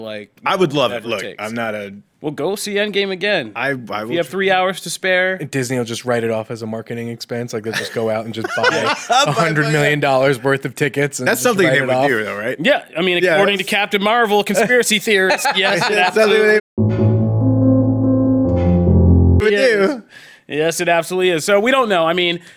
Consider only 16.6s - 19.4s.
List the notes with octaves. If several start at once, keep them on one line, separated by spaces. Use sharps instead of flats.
A1
A1
A2
C4
C4
C4
C4
C4
F2
F3
F1
F2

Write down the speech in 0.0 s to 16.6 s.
Like, I would love it. Look, takes. I'm not a. Well, go see Endgame again. I I if will. you have three hours to spare, Disney will just write it off as a marketing expense. Like they'll just go out and just buy a hundred million dollars worth of tickets. And that's something write they would off. do, though, right? Yeah, I mean, Yeah, according to Captain Marvel, conspiracy theorists, yes, it That's something they